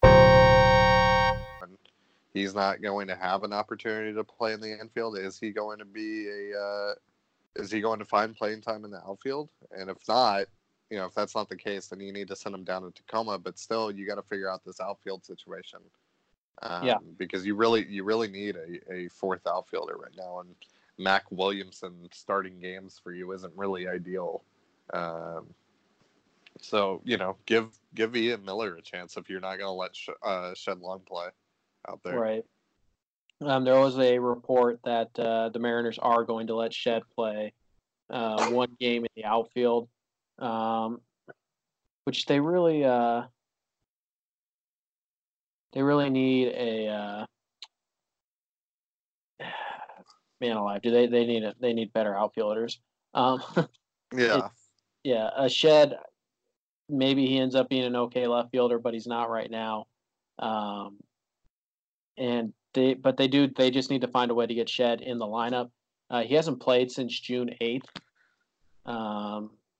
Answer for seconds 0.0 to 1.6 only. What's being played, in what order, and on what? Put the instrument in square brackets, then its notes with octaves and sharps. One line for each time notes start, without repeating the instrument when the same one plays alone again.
[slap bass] D1 B2 F#3 [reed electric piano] C5 [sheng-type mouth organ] G5 A#5 C#6